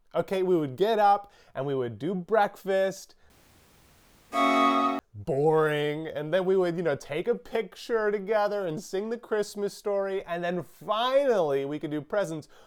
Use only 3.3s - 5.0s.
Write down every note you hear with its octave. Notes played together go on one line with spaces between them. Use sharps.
A#3 C#4 F#4 E5 F5 C#6 D#6